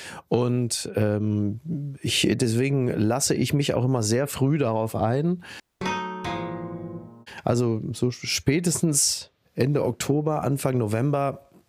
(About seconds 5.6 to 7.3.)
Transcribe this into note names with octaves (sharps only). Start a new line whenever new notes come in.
F#3 A3 D#4
G#1 A#2 E3 F3 G#3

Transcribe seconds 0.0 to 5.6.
und ähm, ich deswegen lasse ich mich auch immer sehr früh darauf ein.